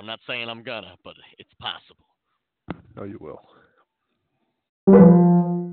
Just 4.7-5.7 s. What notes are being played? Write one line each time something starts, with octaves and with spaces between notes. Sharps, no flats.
G3
B4
F3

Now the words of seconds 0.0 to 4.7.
I'm not saying I'm gonna, but it's possible. No, you will.